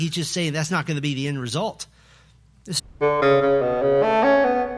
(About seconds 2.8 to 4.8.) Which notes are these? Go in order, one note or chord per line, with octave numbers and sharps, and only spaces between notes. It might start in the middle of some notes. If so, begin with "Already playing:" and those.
D3
C#3
C#3
B2
C#3
A3
C#4
B3